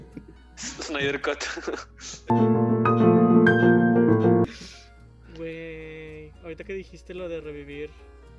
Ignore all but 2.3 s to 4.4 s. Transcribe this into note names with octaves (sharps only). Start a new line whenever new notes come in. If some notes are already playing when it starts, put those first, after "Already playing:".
Already playing: A#2 A5
A3
A#2
A3
A#2 D#6
F3 A3
A#2
F3 A3
A#2 G6
F3 A#3
A#2
F3 A#3
A2
F3 A#3